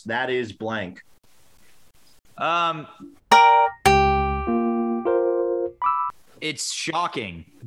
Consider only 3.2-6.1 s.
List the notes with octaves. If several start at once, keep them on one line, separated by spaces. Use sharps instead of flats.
A#4 D5 G5 A#5 F6
C#2 G4
A#3 F4
F4 A#4 C5
B5 D6 E6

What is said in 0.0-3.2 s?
That is blank. Um,